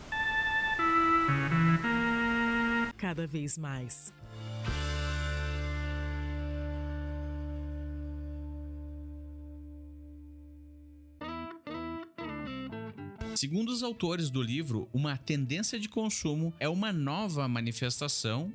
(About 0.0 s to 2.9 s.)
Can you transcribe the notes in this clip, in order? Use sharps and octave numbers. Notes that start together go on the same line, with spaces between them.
A5
E4
C#3
E3
A#3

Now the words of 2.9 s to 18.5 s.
cada vez mais. Segundo os autores do livro, uma tendência de consumo é uma nova manifestação